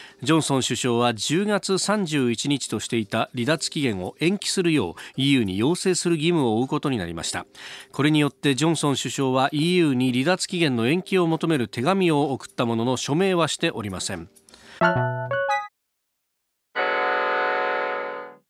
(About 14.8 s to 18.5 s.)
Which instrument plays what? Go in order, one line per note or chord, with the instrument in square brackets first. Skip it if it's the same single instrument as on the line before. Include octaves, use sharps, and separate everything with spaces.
[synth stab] F3 C#5 F6 [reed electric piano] E5 A5 F#6
[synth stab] B2
[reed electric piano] C#5 F#6
[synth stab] G#5 D#6 B6
[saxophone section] D3 F#3 G#3 B3